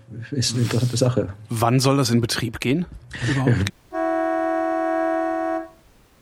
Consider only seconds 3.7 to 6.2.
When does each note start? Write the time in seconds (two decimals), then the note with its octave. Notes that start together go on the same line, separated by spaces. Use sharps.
3.93 E4 F#4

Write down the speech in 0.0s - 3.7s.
ist eine interessante Sache. Wann soll das in Betrieb gehen? Überhaupt?